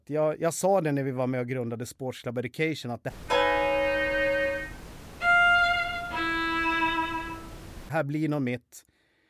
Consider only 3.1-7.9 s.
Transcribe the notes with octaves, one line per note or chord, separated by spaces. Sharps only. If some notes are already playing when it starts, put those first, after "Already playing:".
D#4 B4 C#5 E5 G#5
F5
E4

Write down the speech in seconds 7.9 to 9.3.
här blir nog mitt